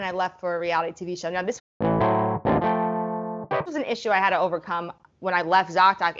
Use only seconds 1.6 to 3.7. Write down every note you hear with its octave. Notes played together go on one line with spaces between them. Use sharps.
A1 E3
A2 F#3 E4 C5
A1 D#2 D3 C4 F4
F3 A3 G5
G4 B4 C#5 D#5 E5 G5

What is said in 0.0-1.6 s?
I left for a reality TV show. Now, this